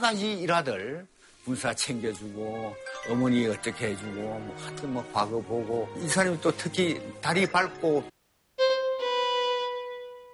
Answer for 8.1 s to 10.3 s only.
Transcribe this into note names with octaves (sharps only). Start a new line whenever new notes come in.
C5
B4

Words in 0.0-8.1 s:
가지 일화들, 군사 챙겨주고, 어머니 어떻게 해주고, 뭐 하여튼 뭐 과거 보고, 이 사람이 또 특히 달이 밝고